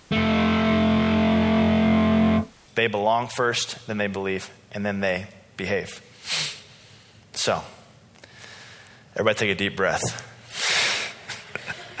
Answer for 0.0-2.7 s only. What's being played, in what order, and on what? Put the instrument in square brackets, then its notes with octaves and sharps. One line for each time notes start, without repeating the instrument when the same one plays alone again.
[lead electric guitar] F2 A3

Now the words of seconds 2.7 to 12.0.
they belong first, then they believe, and then they behave. So, everybody take a deep breath.